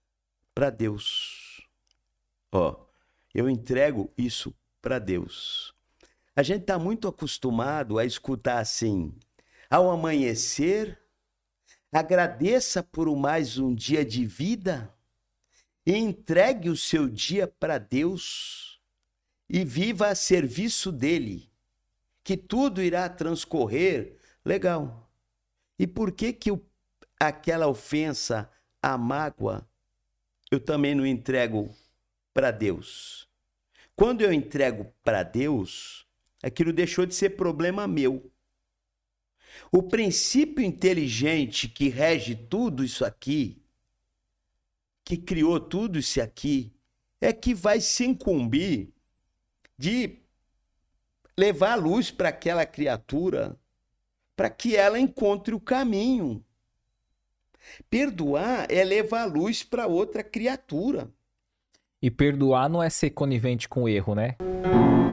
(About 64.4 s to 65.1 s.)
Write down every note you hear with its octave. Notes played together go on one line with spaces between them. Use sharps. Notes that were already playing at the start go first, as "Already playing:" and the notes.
Already playing: F#3
F#3
B2 F3 A#3 C#4
F3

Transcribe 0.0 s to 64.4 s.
para Deus. Ó, eu entrego isso para Deus. A gente está muito acostumado a escutar assim: ao amanhecer, agradeça por mais um dia de vida e entregue o seu dia para Deus e viva a serviço dele, que tudo irá transcorrer legal. E por que que o, aquela ofensa, a mágoa, eu também não entrego para Deus? Quando eu entrego para Deus, aquilo deixou de ser problema meu. O princípio inteligente que rege tudo isso aqui, que criou tudo isso aqui, é que vai se incumbir de levar a luz para aquela criatura, para que ela encontre o caminho. Perdoar é levar a luz para outra criatura. E perdoar não é ser conivente com o erro, né?